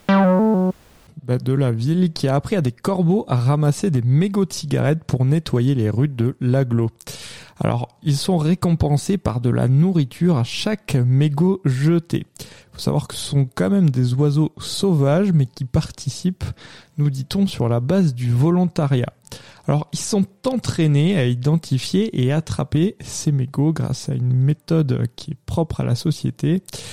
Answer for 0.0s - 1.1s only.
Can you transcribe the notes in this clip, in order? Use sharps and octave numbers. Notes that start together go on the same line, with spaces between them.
G3
F#3
A3
F#3